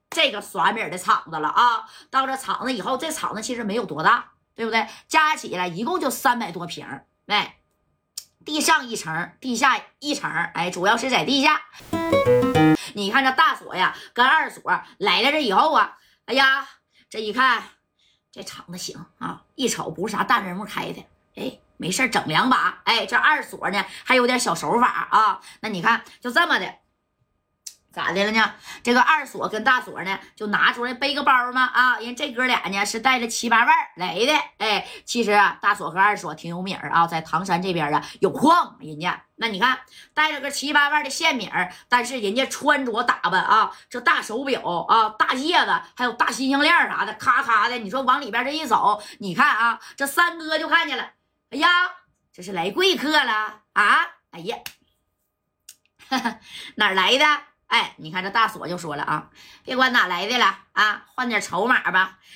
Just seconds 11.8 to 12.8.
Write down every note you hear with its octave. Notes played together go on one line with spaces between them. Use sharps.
E4
C#5
B2
C4
D#3